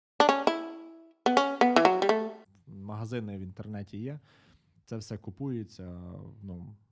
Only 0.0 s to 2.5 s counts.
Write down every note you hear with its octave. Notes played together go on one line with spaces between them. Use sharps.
D4
C#4
E4
B3
C#4
B3
E3
F#3
G3
A3